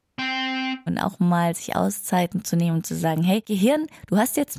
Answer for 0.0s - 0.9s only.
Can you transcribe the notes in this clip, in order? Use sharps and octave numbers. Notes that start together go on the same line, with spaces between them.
C4 G5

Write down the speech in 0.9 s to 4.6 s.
und auch mal sich Auszeiten zu nehmen und zu sagen, hey, Gehirn, du hast jetzt